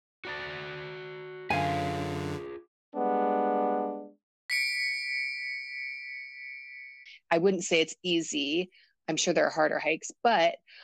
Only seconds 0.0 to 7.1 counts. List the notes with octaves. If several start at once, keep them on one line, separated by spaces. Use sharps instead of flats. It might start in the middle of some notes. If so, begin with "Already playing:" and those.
F#4 D5 A5
F#2 D3 F4 G#4 B4 F5 G#5
G3 G#3 B3 D4
B6 C#7 D7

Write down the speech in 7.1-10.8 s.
I wouldn't say it's easy. I'm sure there are harder hikes, but